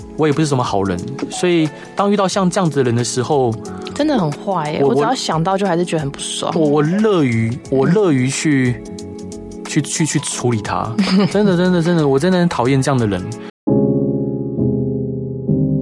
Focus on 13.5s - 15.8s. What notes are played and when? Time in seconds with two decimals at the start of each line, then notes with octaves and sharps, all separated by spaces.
13.67 D2 C3 F3 G#3 C#4
14.57 E2 C3 E3 G#3
15.47 D#2 D3 G3 C4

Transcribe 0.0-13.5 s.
我也不是什么好人，所以当遇到像这样子的人的时候。真的很坏耶！我只要想到就还是觉得很不爽。我我乐于我乐于去、嗯、去去去处理他，真的真的真的，我真的很讨厌这样的人。